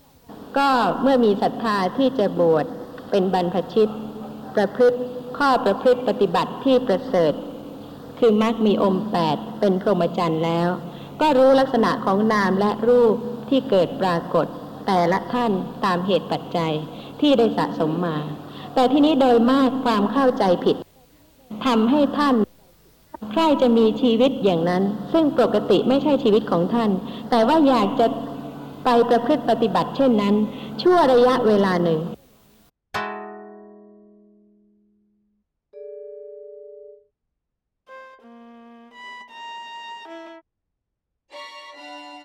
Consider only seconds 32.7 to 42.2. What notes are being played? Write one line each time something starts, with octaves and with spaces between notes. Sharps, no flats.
G#3 E4 F#4 D#5 A5
G#4 A4 D5
C5
A#3
B5
A#5
E4
D5 A#5 C#6 F6 B6
D4 F#5 B5 F6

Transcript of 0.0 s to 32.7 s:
ก็เมื่อมีศรัทธาที่จะบวชเป็นบรรพชิตประพฤติข้อประพฤติปฏิบัติที่ประเสริฐคือมรรคมีองค์แปดเป็นพรหมจรรย์แล้วก็รู้ลักษณะของนามและรูปที่เกิดปรากฏแต่ละท่านตามเหตุปัจจัยที่ได้สะสมมาแต่ที่นี้โดยมากความเข้าใจผิดทำให้ท่านใครจะมีชีวิตอย่างนั้นซึ่งปกติไม่ใช่ชีวิตของท่านแต่ว่าอยากจะไปประพฤติปฏิบัติเช่นนั้นชั่วระยะเวลาหนึ่ง